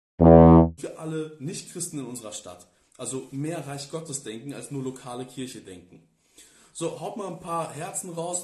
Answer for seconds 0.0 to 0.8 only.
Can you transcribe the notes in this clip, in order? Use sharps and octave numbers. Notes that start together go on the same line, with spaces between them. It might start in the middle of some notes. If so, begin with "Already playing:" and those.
E2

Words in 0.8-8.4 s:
für alle Nicht-Christen in unserer Stadt. Also mehr Reich Gottes denken als nur lokale Kirche denken. So, haut mal ein paar Herzen raus,